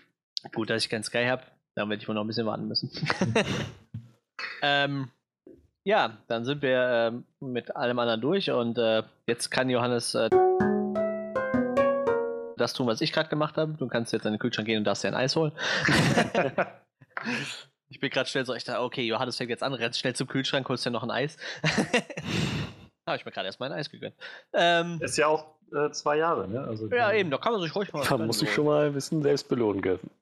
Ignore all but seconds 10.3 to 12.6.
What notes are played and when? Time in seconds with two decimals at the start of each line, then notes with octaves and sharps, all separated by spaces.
10.32 F#4
10.60 G#3
10.95 E5
11.36 C5
11.54 B3
11.77 C#5
12.07 A#4